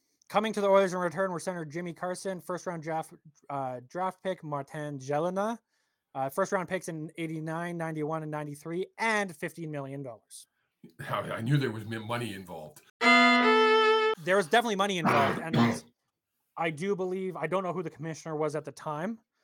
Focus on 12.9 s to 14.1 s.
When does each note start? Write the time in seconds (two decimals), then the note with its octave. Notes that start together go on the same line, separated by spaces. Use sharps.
13.01 B3 F5
13.43 A4